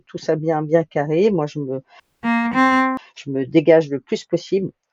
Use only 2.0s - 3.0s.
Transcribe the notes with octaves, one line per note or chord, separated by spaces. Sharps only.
A#3
C4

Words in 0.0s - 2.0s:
tout ça bien bien carré, moi je me